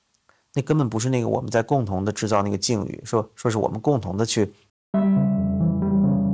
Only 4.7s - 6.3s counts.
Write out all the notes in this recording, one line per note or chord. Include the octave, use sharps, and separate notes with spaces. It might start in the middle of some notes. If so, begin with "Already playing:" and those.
G3 E5
C#3
F2
E3
G3
C#3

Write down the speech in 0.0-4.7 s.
那根本不是那个我们在共同的制造那个境遇，说说是我们共同的去